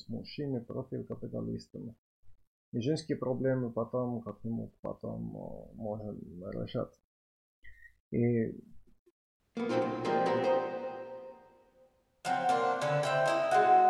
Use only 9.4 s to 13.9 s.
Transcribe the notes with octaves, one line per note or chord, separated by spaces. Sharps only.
A#3 B3
C#3 F#3 A#3 C4 D#4 F4
B1
F3 G3 G#3 A#3 C4
A#2 B3 C4 G4 F#5 A#5
C5 D#5 A#5
F3 F#3 C4
A#3 D4 C5
D3 C#4 A4 B4
C4 E5 G5
D#4 E4 D#5
G#3 A#3 F#4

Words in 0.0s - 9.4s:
с мужчинами против капиталистами. И женские проблемы потом как-нибудь потом можем решать. И